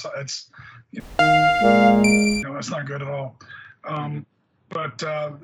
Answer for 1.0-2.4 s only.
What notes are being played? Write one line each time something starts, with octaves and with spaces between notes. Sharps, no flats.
D#3 F5
A#2 G#3
D7